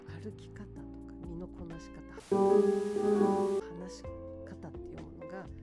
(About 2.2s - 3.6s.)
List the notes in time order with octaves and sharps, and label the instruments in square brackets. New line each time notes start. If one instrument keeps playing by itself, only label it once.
[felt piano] G3 G4
G#3 G#4
G4
G#3 G#4
F#4
G3 G4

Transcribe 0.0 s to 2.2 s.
歩き方とか身のこなし方